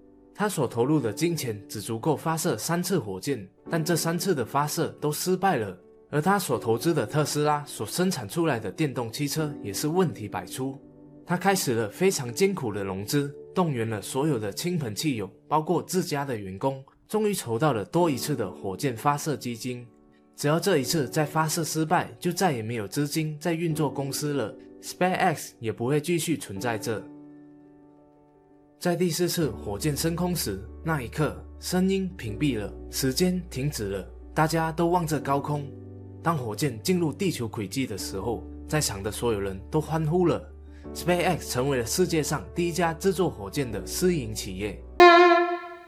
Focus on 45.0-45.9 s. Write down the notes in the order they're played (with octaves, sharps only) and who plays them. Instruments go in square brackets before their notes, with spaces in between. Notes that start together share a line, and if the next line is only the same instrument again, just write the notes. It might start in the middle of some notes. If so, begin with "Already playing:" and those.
Already playing: [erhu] F4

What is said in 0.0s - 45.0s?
他所投入的金钱只足够发射三次火箭，但这三次的发射都失败了。而他所投资的特斯拉所生产出来的电动汽车也是问题百出。他开始了非常艰苦的融资，动员了所有的亲朋戚友，包括自家的员工，终于筹到了多一次的火箭发射基金。只要这一次再发射失败，就再也没有资金再运作公司了，SpaceX 也不会继续存在着。在第四次火箭升空时，那一刻，声音屏蔽了，时间停止了，大家都望着高空。当火箭进入地球轨迹的时候，在场的所有人都欢呼了，SpaceX 成为了世界上第一家制作火箭的私营企业。